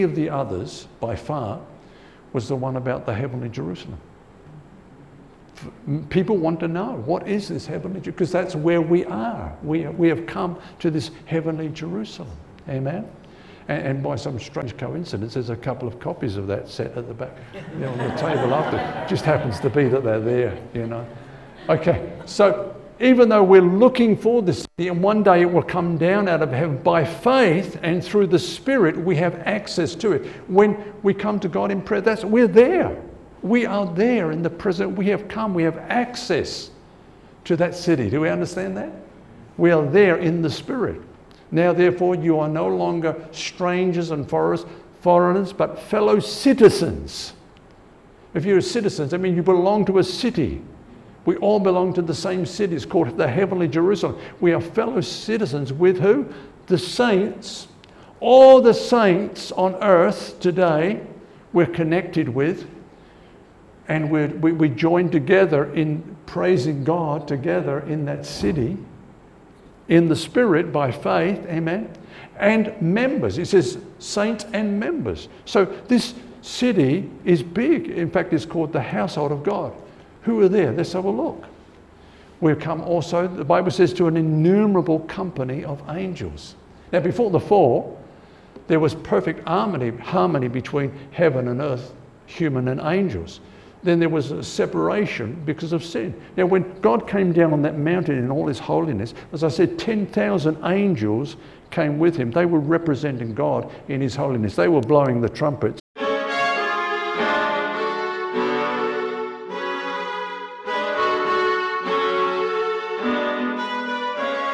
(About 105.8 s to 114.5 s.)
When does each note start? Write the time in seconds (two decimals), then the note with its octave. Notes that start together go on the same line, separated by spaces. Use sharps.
105.97 G#3 C#4 A4 C#5
106.27 C#5 F5
106.56 F4 G#4
107.14 F3 G#3 D4
107.73 F#4 A4
108.31 D3 F#3 B3 D4 F#4 A4
109.49 F#3 C#4 G#4 B4
110.65 G#3 D4 G#4 B4
110.96 F#4 A4
111.24 F#4 A4
111.82 F#3 C#4 F#4 A4
113.00 G#3 B3 D4
113.58 G#4 B4
113.87 B4 D5
114.16 G#3 C#4 C#5 F5